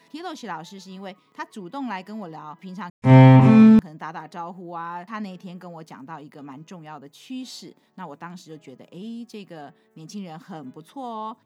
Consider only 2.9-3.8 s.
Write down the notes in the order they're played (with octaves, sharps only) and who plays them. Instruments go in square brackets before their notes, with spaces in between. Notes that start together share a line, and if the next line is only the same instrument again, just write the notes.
[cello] C3
A3